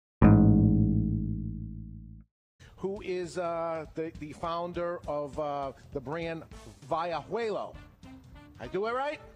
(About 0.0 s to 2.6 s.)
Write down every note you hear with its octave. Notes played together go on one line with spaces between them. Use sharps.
A1 G#2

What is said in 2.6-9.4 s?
who is uh, the, the founder of uh, the brand Vallejuelo. I do it right?